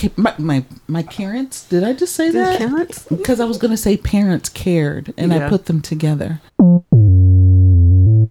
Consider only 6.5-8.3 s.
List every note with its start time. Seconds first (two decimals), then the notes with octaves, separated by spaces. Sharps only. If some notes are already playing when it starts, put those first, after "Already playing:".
6.59 F3
6.92 A2
7.01 G#2
7.08 F#2
7.74 F2
7.91 F#2
8.07 A2